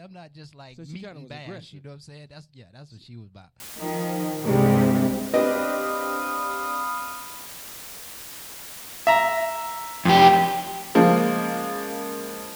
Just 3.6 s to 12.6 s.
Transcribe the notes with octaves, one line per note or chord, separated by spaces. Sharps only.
D#3 F3
C2 G2 C3 G3 G#3
C4 D4 G4 B4 D#5 F5 B5 D#6
E5 A#5
F2 G4
C#3 F3 G#3 A#3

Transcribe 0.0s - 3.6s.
I'm not just like So meat and bash. aggressive. You know what I'm saying? That's yeah, that's what she was about.